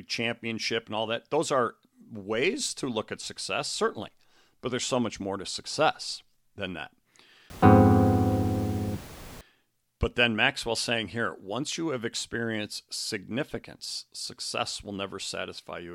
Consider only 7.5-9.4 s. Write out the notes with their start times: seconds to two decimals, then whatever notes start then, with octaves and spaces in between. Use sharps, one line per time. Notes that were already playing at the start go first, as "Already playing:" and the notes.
7.62 F2 G#2 B3 C4